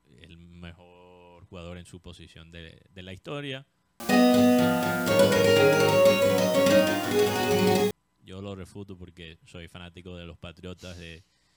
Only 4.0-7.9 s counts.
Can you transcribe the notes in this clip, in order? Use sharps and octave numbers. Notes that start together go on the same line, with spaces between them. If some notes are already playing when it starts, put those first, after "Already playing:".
Already playing: A#2
B3 D#5
B3
F3
F3
D#3 C#5
B4
C#4 A#4
A#4
D#3 G#4
A#4
F#3
C#5
C#4 C#5
B4
F#3
D#5
C#4 C#5
C#4
D#4
D#3
F4
B2 F#4
G#4
F#4
F#3 G#4
F#4
G#4
F#3 F#4
G#4
F#4
G#4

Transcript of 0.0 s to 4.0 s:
el mejor jugador en su posición de, la historia.